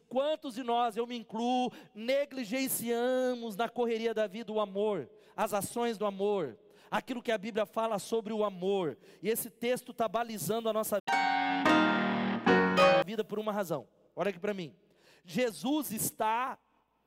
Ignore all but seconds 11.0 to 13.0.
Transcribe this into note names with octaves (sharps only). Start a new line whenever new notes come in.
C#4 F#5 G5 A#5
A#2 G3 D#4 C5 F5
F#2 F#4 A#4
E3 C#5 D#5 G5 C#6